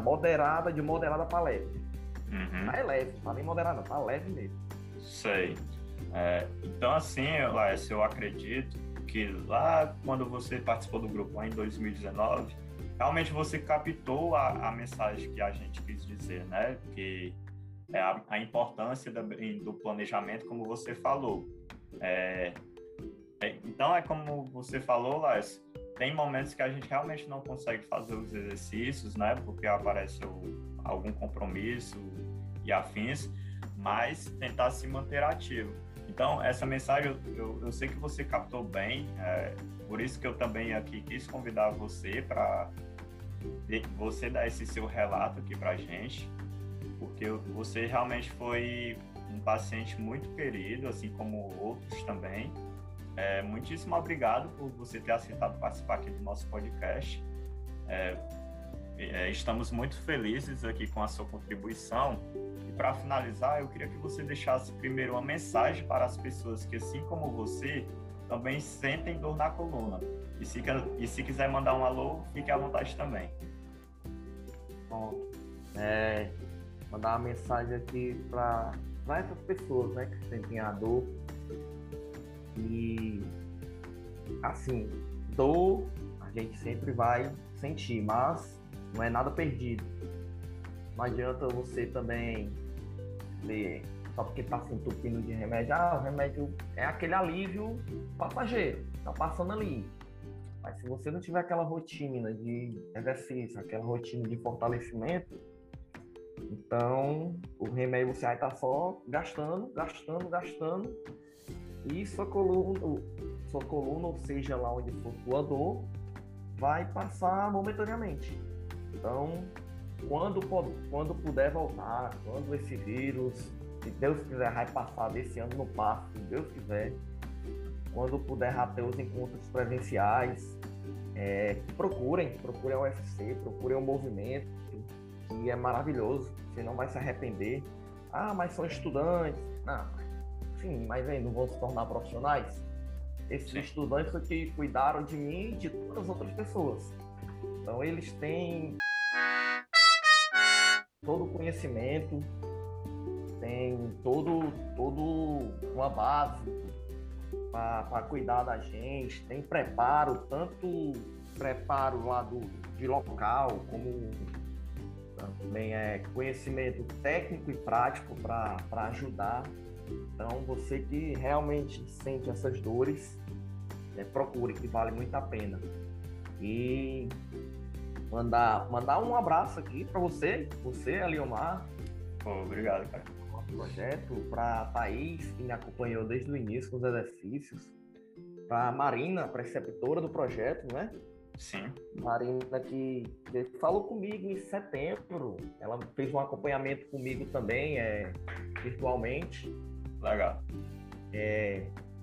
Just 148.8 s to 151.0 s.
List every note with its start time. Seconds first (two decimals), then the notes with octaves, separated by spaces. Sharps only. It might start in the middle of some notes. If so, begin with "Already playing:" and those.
Already playing: G#5
149.13 B3 D#4 F#4
149.73 E5
150.02 D#5
150.32 G#3 C#4 F#4 F#5